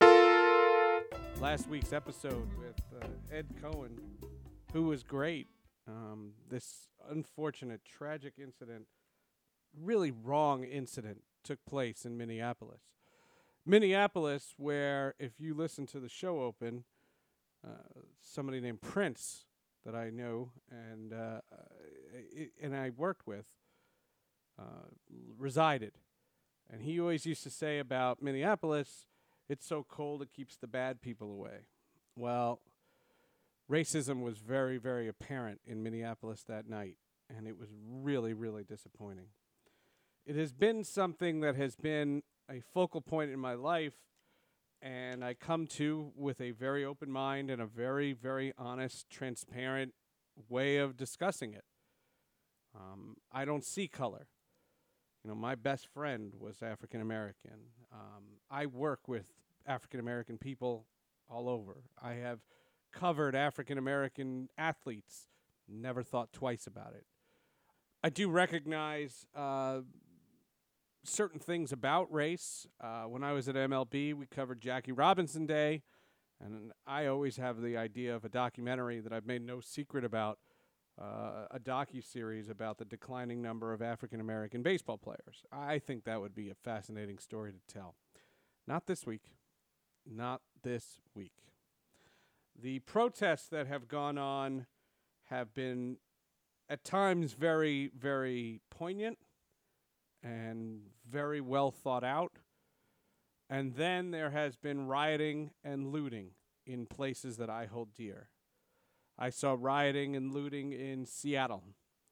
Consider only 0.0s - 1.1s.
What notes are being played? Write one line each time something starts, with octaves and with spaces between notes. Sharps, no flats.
F4 A4 A#4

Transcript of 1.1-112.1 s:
last week's episode with uh, Ed Cohen, who was great, um, this unfortunate, tragic incident, really wrong incident took place in Minneapolis. Minneapolis, where if you listen to the show open, uh, somebody named Prince that I know and uh, I- and I worked with uh, resided, and he always used to say about Minneapolis, "It's so cold it keeps the bad people away." Well, racism was very very apparent in Minneapolis that night, and it was really really disappointing it has been something that has been a focal point in my life and I come to with a very open mind and a very, very honest, transparent way of discussing it. Um, I don't see color. You know, my best friend was African American. Um, I work with African American people all over. I have covered African American athletes. Never thought twice about it. I do recognize uh, certain things about race. Uh, when I was at MLB, we covered Jackie Robinson Day, and I always have the idea of a documentary that I've made no secret about, uh, a docu series about the declining number of African American baseball players. I think that would be a fascinating story to tell. Not this week. Not this week. The protests that have gone on have been at times very, very poignant and very well thought out. And then there has been rioting and looting in places that I hold dear. I saw rioting and looting in Seattle.